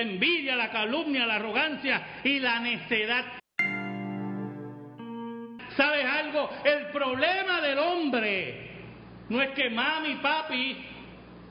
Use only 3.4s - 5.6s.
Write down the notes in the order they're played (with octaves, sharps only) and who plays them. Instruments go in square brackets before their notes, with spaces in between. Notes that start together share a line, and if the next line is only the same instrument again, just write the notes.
[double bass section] B2 D3 [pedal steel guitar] G3 F4 F5 [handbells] C7
[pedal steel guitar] A#3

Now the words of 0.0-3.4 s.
envidia, la calumnia, la arrogancia y la necedad.